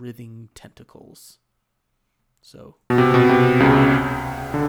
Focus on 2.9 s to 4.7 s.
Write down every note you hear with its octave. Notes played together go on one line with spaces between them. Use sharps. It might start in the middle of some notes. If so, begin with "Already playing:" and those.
Already playing: B2
C3
B2
C3
C#2 C#3
D3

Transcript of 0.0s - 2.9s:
writhing tentacles. So,